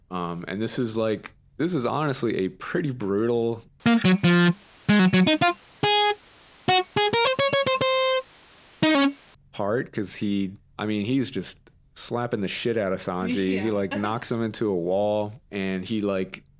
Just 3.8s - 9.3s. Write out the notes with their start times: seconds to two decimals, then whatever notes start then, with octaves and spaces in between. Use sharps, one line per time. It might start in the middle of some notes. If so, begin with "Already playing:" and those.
3.86 A#3
4.05 F#3
4.24 F3
4.89 G#3
4.99 F#3
5.14 F#3
5.27 D#4
5.42 F4
5.84 G#4
6.69 F#4
6.97 G#4
7.14 A#4
7.25 C5
7.39 C#5
7.53 C#5
7.67 C5
7.81 C5
8.83 D#4
8.95 C#4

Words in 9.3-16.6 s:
part because he, I mean, he's just slapping the shit out of Sanji. He like knocks him into a wall and he like,